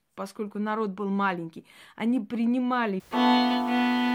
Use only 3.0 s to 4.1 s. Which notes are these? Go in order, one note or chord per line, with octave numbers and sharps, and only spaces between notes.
A3 B3 D4 F4 B4
B3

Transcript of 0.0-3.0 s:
поскольку народ был маленький, они принимали